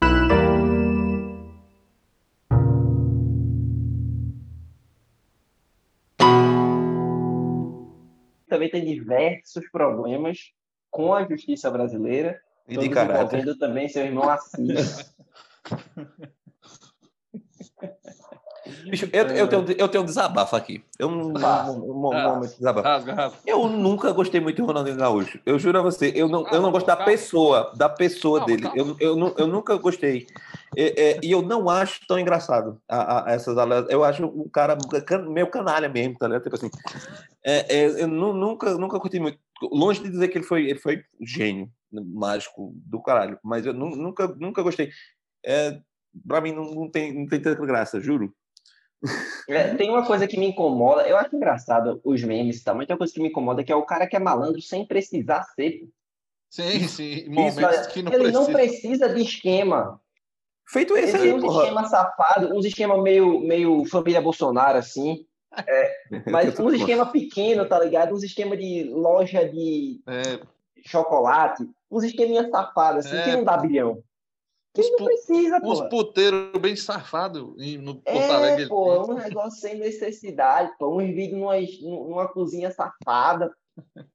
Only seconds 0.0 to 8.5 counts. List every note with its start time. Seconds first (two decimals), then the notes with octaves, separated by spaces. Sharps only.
0.02 B1 E4 B5 F#6 E7
0.29 E2 G3 A#3 D5 B5 E7
2.51 E2 A#2 C#3
6.20 E2 B2 B5